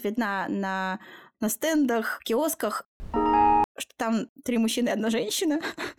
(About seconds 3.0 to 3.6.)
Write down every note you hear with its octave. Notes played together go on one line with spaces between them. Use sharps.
A#3 D#4 G#4 A#5
A#5
G#5